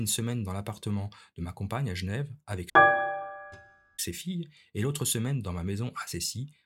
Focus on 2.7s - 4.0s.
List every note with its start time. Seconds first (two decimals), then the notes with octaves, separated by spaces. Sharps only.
2.75 D5 G5 D6 G#6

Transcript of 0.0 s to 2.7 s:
une semaine dans l'appartement de ma compagne à Genève avec